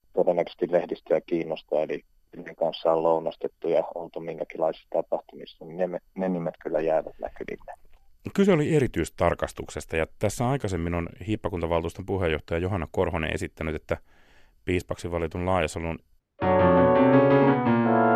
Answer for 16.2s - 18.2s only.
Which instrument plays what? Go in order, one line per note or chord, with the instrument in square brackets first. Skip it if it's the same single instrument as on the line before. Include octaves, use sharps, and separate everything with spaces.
[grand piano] F#2 F#3 [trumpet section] D4 F#4 A4 C#5
[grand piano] F2 F3
B2 B3
C3 C4
C#3 C#4
C#3 C#4
A#3
B2 B3
A#2 A#3
[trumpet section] B3 E4 A4 C#5 F5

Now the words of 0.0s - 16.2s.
todennäköisesti lehdistöä kiinnostaa, eli kenen kanssa on lounastettu ja oltu minkäkinlaisissa tapahtumissa, niin ne, ne nimet kyllä jäävät näkyville. Kyse oli erityistarkastuksesta ja tässä aikaisemmin on hiippakuntavaltuuston puheenjohtaja Johanna Korhonen esittänyt, että piispaksi valitun Laajasalon